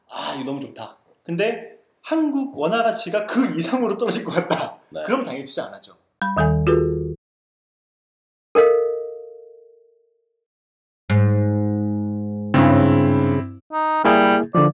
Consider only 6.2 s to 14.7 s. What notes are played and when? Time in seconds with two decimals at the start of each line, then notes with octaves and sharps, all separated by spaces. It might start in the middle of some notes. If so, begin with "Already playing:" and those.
6.22 G3 B5
6.37 D#2 D#3 G3 A4 G#5
6.67 F4 F#4 G#4 A4 B4
8.55 A4 A#4 D#5 F5
11.10 G#2
12.54 G2 C#3 C4 E4
13.73 D#4
14.05 G3 A#3 E4 G#4
14.55 D3 F3 D5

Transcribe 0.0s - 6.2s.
아, 이거 너무 좋다. 근데 한국 원화 가치가 그 이상으로 떨어질 것 같다. 네. 그럼 당연히 투자 안 하죠.